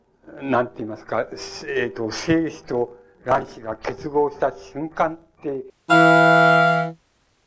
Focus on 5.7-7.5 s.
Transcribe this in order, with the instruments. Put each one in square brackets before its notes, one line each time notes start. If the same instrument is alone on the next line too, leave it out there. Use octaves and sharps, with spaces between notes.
[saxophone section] E3 F5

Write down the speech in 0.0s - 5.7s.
う、なんて言いますか、えっ、ー、と、精子と卵子が結合した瞬間って